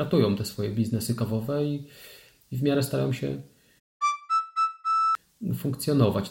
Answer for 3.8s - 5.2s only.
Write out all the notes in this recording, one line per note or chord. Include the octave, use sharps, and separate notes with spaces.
D6
E6
E6
E6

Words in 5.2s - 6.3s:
funkcjonować.